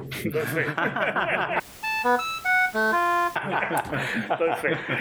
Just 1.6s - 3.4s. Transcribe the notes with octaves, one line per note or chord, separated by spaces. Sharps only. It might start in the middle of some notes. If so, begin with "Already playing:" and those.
A5
B3
E6
F#5
A3
F4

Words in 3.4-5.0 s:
entonces,